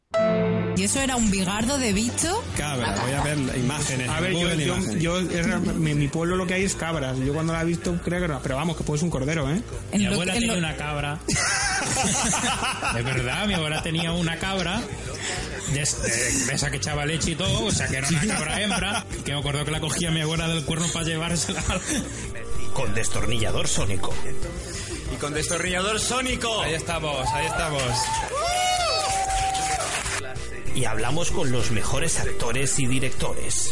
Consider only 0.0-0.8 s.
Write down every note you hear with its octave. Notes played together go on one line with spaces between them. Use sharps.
A1 A2 F3 A3 E5